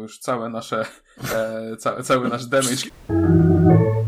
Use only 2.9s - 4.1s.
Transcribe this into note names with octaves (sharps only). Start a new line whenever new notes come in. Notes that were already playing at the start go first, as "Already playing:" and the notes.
F#2 E4 G#4
E3 D#4 F#4
F#2 D#4 F#4
E3 D#4 F#4
A2 A4 C#5
A2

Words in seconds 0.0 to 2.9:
już całe nasze, e, ca, cały nasz damage,